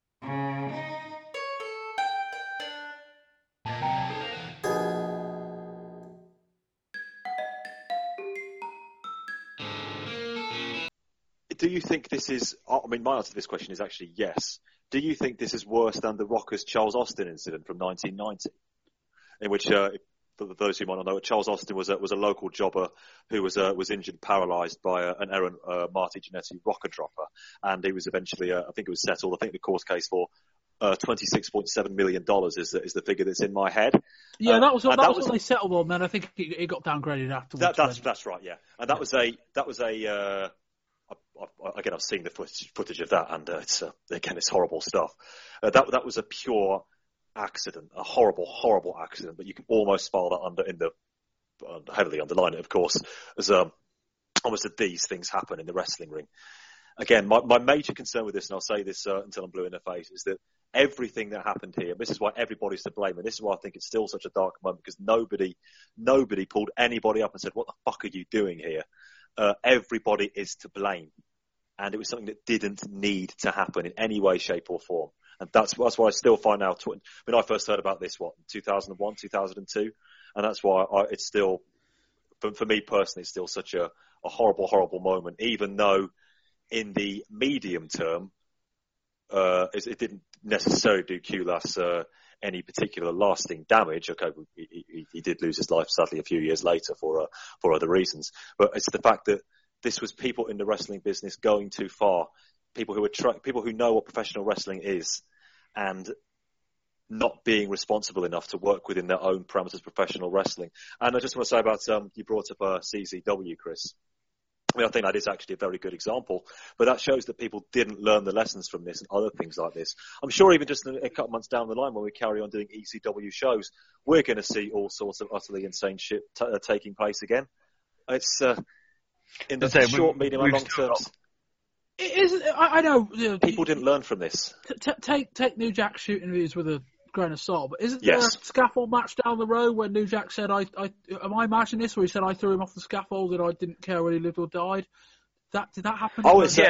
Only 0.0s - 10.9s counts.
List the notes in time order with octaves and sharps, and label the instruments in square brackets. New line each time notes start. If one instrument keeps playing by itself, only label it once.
[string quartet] C#3
D#4
[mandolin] C#5
A4
G5
G5
D4
[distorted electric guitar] A#2 A#3 [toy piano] D#5 A5
[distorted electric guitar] C3 F#3 [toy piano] C#5 G5 A#5
[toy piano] D5 A5
[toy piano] D#4 A4 [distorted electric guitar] C5 C#5
[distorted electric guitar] A#4 F5 [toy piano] C5 C#5
[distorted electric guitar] E3 F#4
[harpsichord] A#1 B2 G#4
[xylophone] G#6
F#5
D#5
A6
F5
G4
C7
A#5
E6
G#6
[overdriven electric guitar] G#2 D3
A#3
A4
A#2 C#4
E3 E4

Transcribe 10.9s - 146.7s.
do you think this is? I mean, my answer to this question is actually yes. Do you think this is worse than the Rockers Charles Austin incident from 1990, in which uh, for those who might not know, Charles Austin was a, was a local jobber who was uh, was injured, paralysed by a, an errant uh, Marty Jannetty rocker dropper, and he was eventually, uh, I think it was settled. I think the court case for uh, $26.7 million is the, is the figure that's in my head. Yeah, Uh, that was what, that, that was, what they settled on. Then I think it, it got downgraded afterwards. That, that's that's right, yeah. And that was a that was a uh, again I've seen the footage, of that, and uh, it's uh, again it's horrible stuff. Uh, that that was a pure accident, a horrible, horrible accident. But you can almost file that under in the uh, heavily underline it, of course, as um, almost that these things happen in the wrestling ring. Again, my, my major concern with this, and I'll say this uh, until I'm blue in the face, is that everything that happened here, this is why everybody's to blame, and this is why I think it's still such a dark moment because nobody, nobody pulled anybody up and said, "What the fuck are you doing here?" Uh, everybody is to blame, and it was something that didn't need to happen in any way, shape, or form. And that's that's why I still find out. When I first heard about this, what 2001, 2002, and that's why I, it's still, for, for me personally, it's still such a, a horrible, horrible moment. Even though, in the medium term, uh, it, it didn't necessarily do Kulas uh, any particular lasting damage. Okay, he, he, he did lose his life sadly a few years later for uh, for other reasons, but it's the fact that this was people in the wrestling business going too far, people who are tra- people who know what professional wrestling is, and not being responsible enough to work within their own parameters of professional wrestling. And I just want to say about um, you brought up uh, CZW, Chris. I mean, I think that is actually a very good example, but that shows that people didn't learn the lessons from this and other things like this. I'm sure even just a couple months down the line when we carry on doing ECW shows, we're going to see all sorts of utterly insane shit t- uh, taking place again. It's, uh, in the As I say, we- short, medium and long still terms, It is. I, I know. You know people didn't learn from this. t- t- take take New Jack shooting views with a grain of salt, but isn't Yes. there a scaffold match down the road where New Jack said, "I, I am I imagining this?" Where he said, "I threw him off the scaffold and I didn't care whether he lived or died." That did that happen? Oh, is, Yeah.